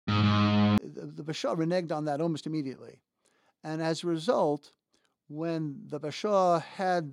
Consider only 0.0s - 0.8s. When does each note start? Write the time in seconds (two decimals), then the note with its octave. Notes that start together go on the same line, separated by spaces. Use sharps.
0.08 G#2
0.24 G#2